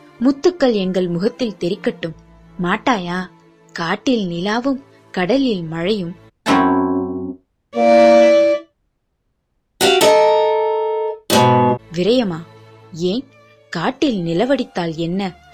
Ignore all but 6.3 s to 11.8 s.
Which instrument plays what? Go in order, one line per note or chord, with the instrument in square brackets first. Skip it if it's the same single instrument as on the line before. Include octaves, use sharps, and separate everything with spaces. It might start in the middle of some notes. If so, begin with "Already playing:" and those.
[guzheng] F#2 C4 E4 C#5 F#5 A5
[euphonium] A#3 [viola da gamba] E4 D5
[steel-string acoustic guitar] F#4 G4 F5
A4 A#4 D#5
G#2 B2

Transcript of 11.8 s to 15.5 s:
விரயமா? ஏன்? காட்டில் நிலவடித்தால் என்ன?